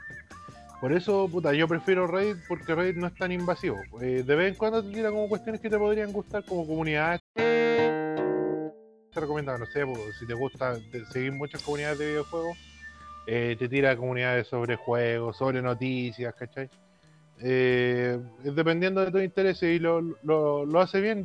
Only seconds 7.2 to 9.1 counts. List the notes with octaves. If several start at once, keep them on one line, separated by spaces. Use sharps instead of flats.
D#3 A#3
D#3
D2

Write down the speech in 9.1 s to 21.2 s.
te recomienda, no sé, pues, si te gusta seguir muchas comunidades de videojuegos, eh, te tira comunidades sobre juegos, sobre noticias, ¿cachai? Eh, dependiendo de tus intereses y lo, lo, lo hace bien.